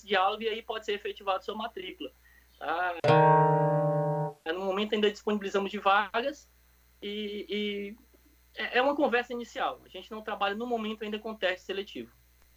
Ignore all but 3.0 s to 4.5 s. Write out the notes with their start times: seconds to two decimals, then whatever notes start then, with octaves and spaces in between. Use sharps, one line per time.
3.04 D3 D#3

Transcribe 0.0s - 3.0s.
diálogo, e aí pode ser efetivado sua matrícula. Tá?